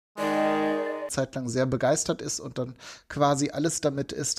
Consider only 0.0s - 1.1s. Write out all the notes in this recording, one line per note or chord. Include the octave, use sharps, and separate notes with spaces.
D#3 G#3 D5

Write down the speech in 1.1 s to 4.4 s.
Zeit lang sehr begeistert ist und dann quasi alles damit isst.